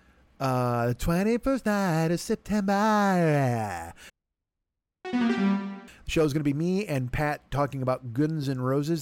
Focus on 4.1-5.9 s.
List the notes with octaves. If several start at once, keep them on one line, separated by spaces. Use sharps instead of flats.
F#4
B3
A#3
G4
G3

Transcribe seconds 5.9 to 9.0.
The show is going to be me and Pat talking about Guns and Roses.